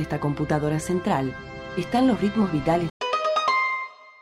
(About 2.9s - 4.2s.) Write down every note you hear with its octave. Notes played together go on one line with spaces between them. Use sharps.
B4
D#5
D#5
D#6
C6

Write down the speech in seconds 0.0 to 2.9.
esta computadora central están los ritmos vitales